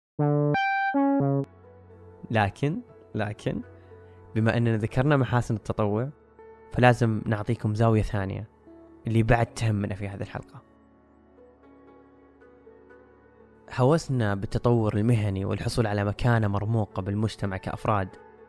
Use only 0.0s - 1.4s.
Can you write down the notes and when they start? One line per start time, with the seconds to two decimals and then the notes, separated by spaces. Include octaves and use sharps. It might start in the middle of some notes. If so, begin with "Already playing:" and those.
0.19 D3
0.54 G5
0.94 C#4
1.20 C#3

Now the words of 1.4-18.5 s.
لكن لكن بما أننا ذكرنا محاسن التطوع فلازم نعطيكم زاوية ثانية اللي بعد تهمنا في هذه الحلقة. هوسنا بالتطور المهني والحصول على مكانة مرموقة بالمجتمع كأفراد